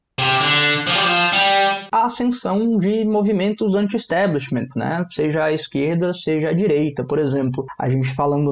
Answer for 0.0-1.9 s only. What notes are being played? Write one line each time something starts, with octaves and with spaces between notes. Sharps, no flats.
C3
D3
F3
G3
F3
G3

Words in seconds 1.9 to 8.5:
a ascensão de movimentos anti-establishment, né? Seja a esquerda, seja a direita. Por exemplo, a gente falando